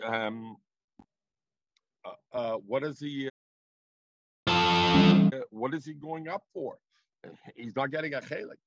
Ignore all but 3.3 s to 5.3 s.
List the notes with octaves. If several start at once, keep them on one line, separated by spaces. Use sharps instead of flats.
F3 A4
E3 G3 C#4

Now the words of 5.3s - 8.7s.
Uh, what is he going up for? He's not getting a chelik.